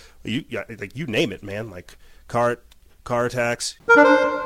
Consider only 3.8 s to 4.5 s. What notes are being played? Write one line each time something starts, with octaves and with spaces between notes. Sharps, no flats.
A#4
D4
C5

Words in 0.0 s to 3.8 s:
You like you name it, man. Like car car attacks.